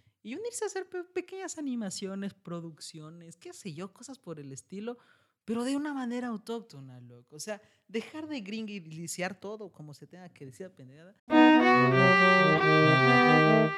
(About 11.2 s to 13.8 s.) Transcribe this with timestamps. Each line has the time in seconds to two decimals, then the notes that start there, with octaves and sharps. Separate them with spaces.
11.30 B3 D#4
11.52 B3
11.63 F#4
11.74 C3
11.95 F#3 G4
12.17 F#3
12.38 D#3
12.60 D#3 G4
12.81 C3
13.03 B3
13.25 D#3
13.45 A3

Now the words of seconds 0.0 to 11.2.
Y unirse a hacer pe pequeñas animaciones, producciones, qué sé yo, cosas por el estilo, pero de una manera autóctona, loco. O sea, dejar de gringuiliciar todo como se tenga que decir a